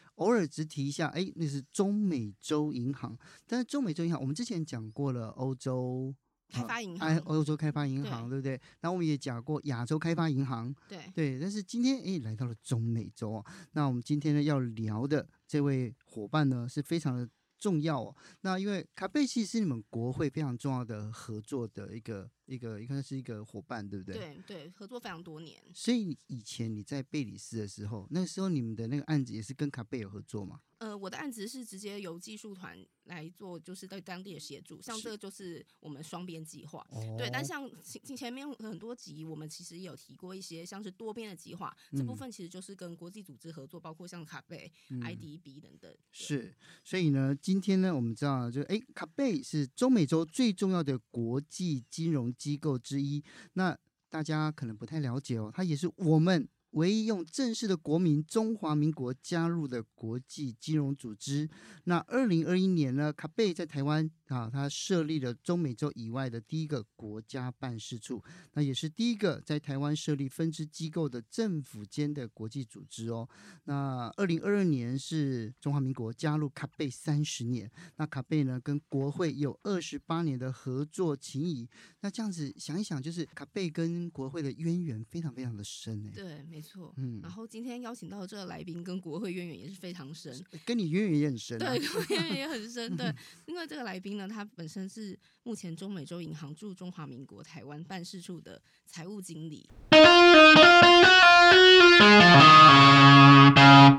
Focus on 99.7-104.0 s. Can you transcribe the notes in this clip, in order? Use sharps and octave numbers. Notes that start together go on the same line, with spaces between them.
D#4
F4
D#4
D#4
F4
F4
F#4
F4
F#4
F4
G#3
F3
C#3
D#3
C#3
C#3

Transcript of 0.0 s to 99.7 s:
偶尔只提一下，哎，那是中美洲银行。但是中美洲银行，我们之前讲过了欧洲开发银行，哎，欧洲开发银行，对，对不对？那我们也讲过亚洲开发银行，对对。但是今天哎，来到了中美洲啊。那我们今天呢要聊的这位伙伴呢，是非常的重要哦。那因为卡贝其实是你们国会非常重要的合作的一个。一个应该是一个伙伴，对不对？对对，合作非常多年。所以以前你在贝里斯的时候，那个时候你们的那个案子也是跟卡贝有合作吗？呃，我的案子是直接由技术团来做，就是对当地的协助。像这个就是我们双边计划，对。但像前前面很多集，我们其实也有提过一些像是多边的计划，嗯、这部分其实就是跟国际组织合作，包括像卡贝、嗯、IDB 等等。是，所以呢，今天呢，我们知道就哎，卡贝是中美洲最重要的国际金融机构之一。那大家可能不太了解哦，它也是我们。唯一用正式的国民中华民国加入的国际金融组织。那二零二一年呢，卡贝在台湾啊，他设立了中美洲以外的第一个国家办事处，那也是第一个在台湾设立分支机构的政府间的国际组织哦。那二零二二年是中华民国加入卡贝三十年，那卡贝呢跟国会有二十八年的合作情谊。那这样子想一想，就是卡贝跟国会的渊源非常非常的深呢。对，没错。嗯，然后今天邀请到的这个来宾跟国会渊源也是非常深，跟你渊源也很深啊。对，渊源也很深。对，因为这个来宾呢，他本身是目前中美洲银行驻中华民国台湾办事处的财务经理。